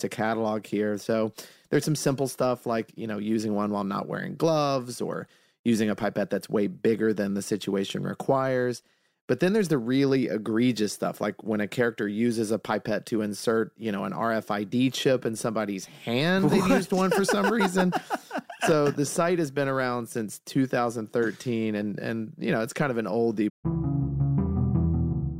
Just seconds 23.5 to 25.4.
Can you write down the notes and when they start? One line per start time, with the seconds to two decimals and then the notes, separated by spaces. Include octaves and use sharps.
23.65 C#2 E3
23.84 C#3
24.02 C#2
24.20 C#3
24.38 E2 G3
24.56 B2
24.75 E2 E3
24.94 B2
25.11 C#2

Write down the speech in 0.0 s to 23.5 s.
to catalog here. So there's some simple stuff like, you know, using one while not wearing gloves or using a pipette that's way bigger than the situation requires. But then there's the really egregious stuff, like when a character uses a pipette to insert, you know, an RFID chip in somebody's hand. They've used one for some reason. so the site has been around since 2013, and and you know it's kind of an oldie,